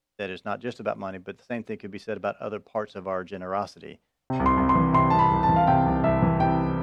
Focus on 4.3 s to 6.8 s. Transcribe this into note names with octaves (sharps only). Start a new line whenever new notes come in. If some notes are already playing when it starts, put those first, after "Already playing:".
Already playing: C3
C2
C6
C2
C6
E3
C3 C6
C2 A5
B5
C2
A5
E3
F5
C3 G5
C2
C2 E5
E3
C3 G5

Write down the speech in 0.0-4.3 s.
that it's not just about money, but the same thing could be said about other parts of our generosity